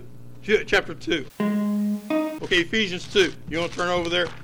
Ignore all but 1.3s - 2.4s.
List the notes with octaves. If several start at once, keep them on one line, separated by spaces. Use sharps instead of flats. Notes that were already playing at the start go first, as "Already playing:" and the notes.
G#3
D#4